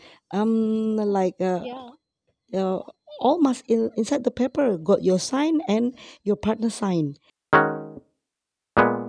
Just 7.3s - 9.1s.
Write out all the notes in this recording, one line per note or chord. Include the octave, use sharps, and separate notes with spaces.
D#3 G#3 C#4 F#4
A#2 G#3 B3